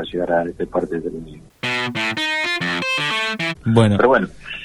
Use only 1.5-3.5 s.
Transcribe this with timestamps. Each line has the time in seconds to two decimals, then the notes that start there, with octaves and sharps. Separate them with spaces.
1.64 B2
1.96 A2
2.17 D#4
2.44 F4
2.61 F2
2.82 C5
2.98 D3
3.11 A3
3.40 E3